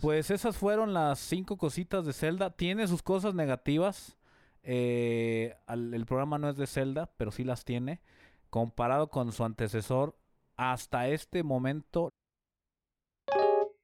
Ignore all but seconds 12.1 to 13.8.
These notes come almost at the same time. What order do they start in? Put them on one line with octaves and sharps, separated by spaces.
C#5 G#5 G4 D#5 G#4